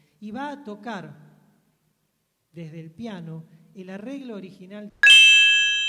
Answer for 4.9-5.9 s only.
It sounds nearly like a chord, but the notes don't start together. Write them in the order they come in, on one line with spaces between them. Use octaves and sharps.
G#6 E7 G7